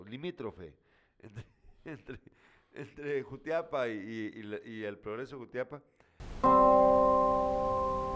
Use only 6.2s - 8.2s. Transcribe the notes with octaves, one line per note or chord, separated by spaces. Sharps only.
G3 C4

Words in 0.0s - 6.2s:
limítrofe entre, entre, Jutiapa y, el progreso Jutiapa,